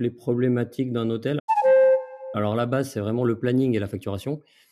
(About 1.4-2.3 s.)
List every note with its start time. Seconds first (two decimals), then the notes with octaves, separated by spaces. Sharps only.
1.49 A5
1.56 G#5
1.63 C5